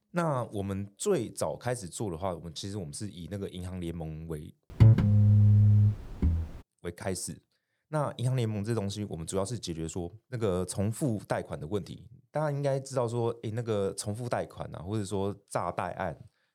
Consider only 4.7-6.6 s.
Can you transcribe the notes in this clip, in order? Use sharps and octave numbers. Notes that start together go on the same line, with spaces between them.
A2
G#2
E2